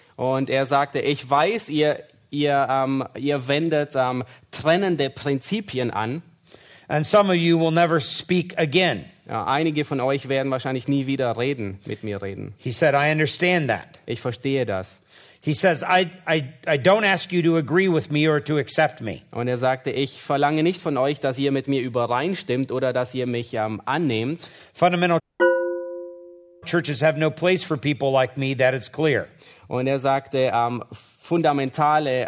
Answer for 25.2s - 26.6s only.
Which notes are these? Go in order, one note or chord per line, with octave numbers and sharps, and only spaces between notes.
F4 C5 B5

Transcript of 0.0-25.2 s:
Und er sagte, ich weiß, ihr ihr ähm, ihr wendet ähm, trennende Prinzipien an. And some of you will never speak again. Ja, einige von euch werden wahrscheinlich nie wieder reden, mit mir reden. He said, I understand that. Ich verstehe das. He says, I, I, I don't ask you to agree with me or to accept me. Und er sagte, ich verlange nicht von euch, dass ihr mit mir übereinstimmt oder dass ihr mich ähm, annehmt. Fundamental